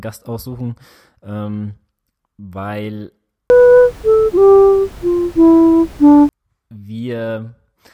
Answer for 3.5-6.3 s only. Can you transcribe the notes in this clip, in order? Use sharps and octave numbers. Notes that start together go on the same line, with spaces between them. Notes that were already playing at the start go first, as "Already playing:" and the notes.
Already playing: B4
A4
F4
G4
F4
E4
D4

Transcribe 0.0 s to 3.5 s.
Gast aussuchen, ähm, weil